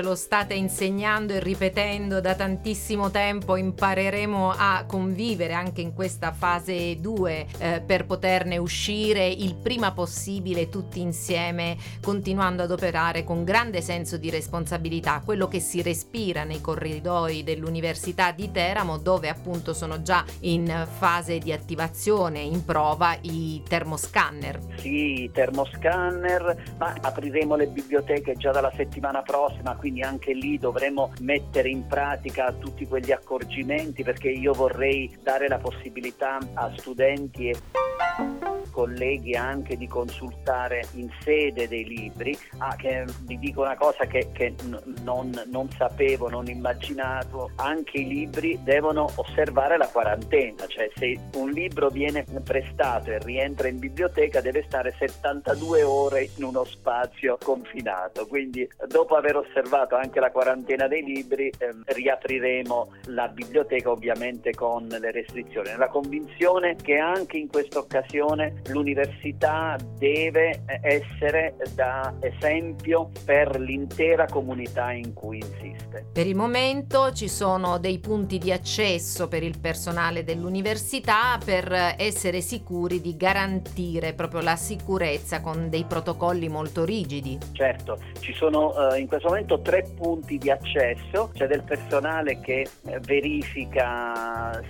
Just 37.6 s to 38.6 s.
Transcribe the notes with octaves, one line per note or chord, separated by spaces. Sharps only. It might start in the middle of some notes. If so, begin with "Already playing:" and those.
C5 A#5 D6
F5 F#5 A5 C6 F6 B6
A#3 C#4
F4 G4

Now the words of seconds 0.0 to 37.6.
lo state insegnando e ripetendo da tantissimo tempo, impareremo a convivere anche in questa fase 2 eh, per poterne uscire il prima possibile tutti insieme, continuando ad operare con grande senso di responsabilità, quello che si respira nei corridoi dell'Università di Teramo dove appunto sono già in fase di attivazione, in prova i termoscanner. Sì, i termoscanner, ma apriremo le biblioteche già dalla la settimana prossima, quindi anche lì dovremo mettere in pratica tutti quegli accorgimenti perché io vorrei dare la possibilità a studenti e